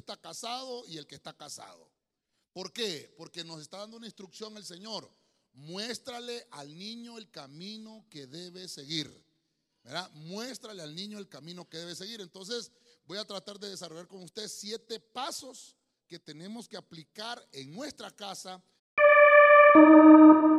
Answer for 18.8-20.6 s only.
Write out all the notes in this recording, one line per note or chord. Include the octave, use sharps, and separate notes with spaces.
D5
D#4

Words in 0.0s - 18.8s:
está casado y el que está casado. ¿Por qué? Porque nos está dando una instrucción el Señor muéstrale al niño el camino que debe seguir. ¿verdad? Muéstrale al niño el camino que debe seguir. Entonces, voy a tratar de desarrollar con usted siete pasos que tenemos que aplicar en nuestra casa